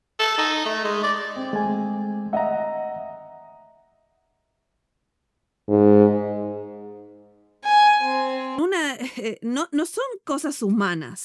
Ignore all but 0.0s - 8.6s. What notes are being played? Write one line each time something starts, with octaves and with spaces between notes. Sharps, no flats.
A4
D#4
A3
G#3
D5
C4
G#3 A3 G#5
D#5 E5 F#5 A#5
G#2
G#5
C4